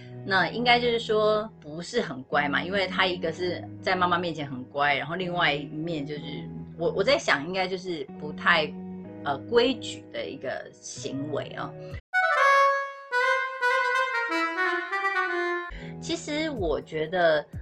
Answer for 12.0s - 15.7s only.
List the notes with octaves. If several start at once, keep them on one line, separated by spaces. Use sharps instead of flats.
F#5
E5
D5
C5
C#5
B4
C5
B4
C5
B4
C5
A#4
E4
F#4
F4
G4
G4
F#4
F4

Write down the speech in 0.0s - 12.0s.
那应该就是说不是很乖嘛，因为他一个是在妈妈面前很乖，然后另外一面就是我我在想，应该就是不太呃规矩的一个行为啊。